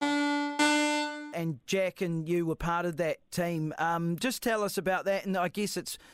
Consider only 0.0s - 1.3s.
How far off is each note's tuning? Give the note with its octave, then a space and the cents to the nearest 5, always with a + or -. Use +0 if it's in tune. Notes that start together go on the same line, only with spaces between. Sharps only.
D4 -20
D4 +25